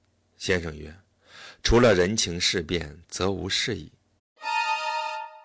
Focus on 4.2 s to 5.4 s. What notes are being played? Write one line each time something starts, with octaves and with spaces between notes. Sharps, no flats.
D#5 A5 A#5 D#6 F6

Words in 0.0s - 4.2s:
先生曰：除了人情事变，则无事矣。